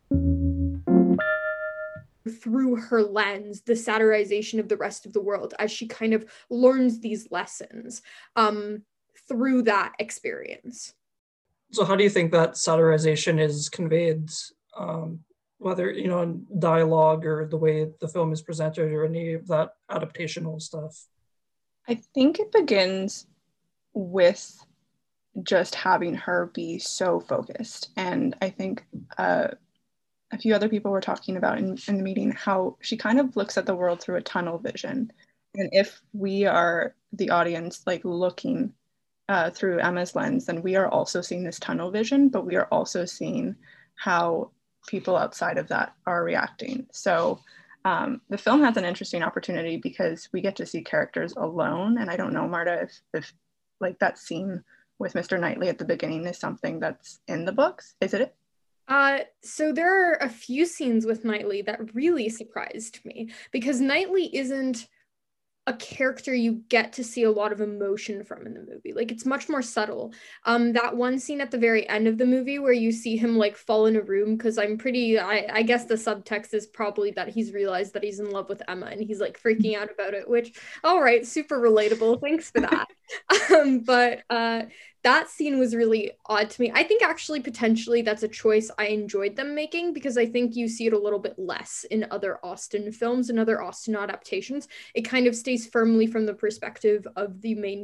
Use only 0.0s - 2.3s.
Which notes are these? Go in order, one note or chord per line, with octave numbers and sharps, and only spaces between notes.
E2 C#4
F#3 A3 C4 F4
D#5 F6 A6